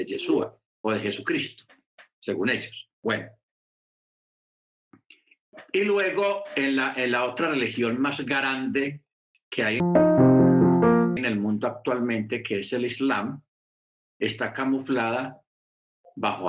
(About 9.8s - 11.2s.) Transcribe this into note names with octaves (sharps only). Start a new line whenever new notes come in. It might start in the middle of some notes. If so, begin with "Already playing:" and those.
Already playing: F3
D#4
C3
F3
F3
A#3